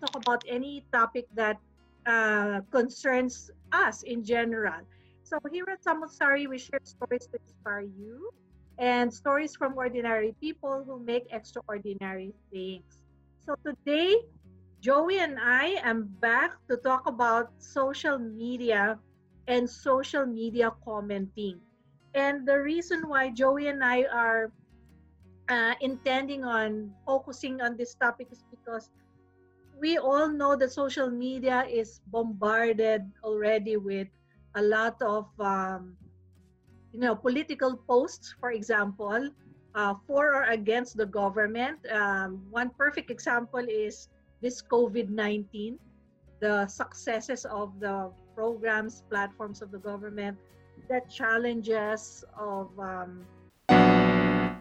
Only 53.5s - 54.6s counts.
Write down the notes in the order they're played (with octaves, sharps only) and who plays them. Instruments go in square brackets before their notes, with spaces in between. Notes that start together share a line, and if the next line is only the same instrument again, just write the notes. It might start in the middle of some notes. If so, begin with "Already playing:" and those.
[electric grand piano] A#1 F#3 B3 D4 F#5